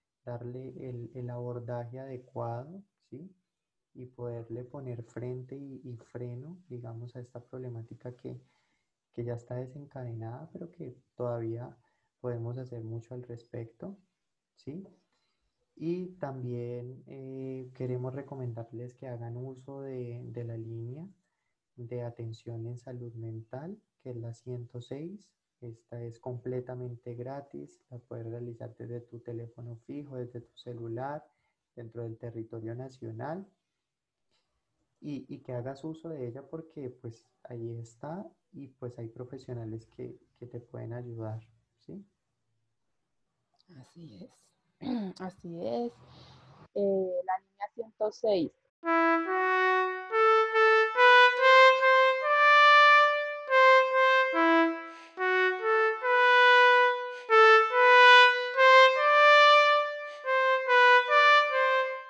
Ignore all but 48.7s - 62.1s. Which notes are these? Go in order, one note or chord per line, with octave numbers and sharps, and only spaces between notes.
E4
F#4
A4
A4
B4
C5
C5
D5
C5
C5
E4
F#4
A4
B4
A4
B4
C5
D5
C5
B4
D5
C5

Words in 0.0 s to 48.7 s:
darle el, abordaje adecuado, ¿sí? Y poderle poner frente y, freno, digamos, a esta problemática que, ya está desencadenada, pero que todavía podemos hacer mucho al respecto, ¿sí? Y también eh, queremos recomendarles que hagan uso de, de, la línea de atención en salud mental, que es la 106, esta es completamente gratis, la puedes realizar desde tu teléfono fijo, desde tu celular, dentro del territorio nacional y, que hagas uso de ella porque pues ahí está y pues hay profesionales que, te pueden ayudar, ¿sí? Así es. Así es. Eh, la línea 106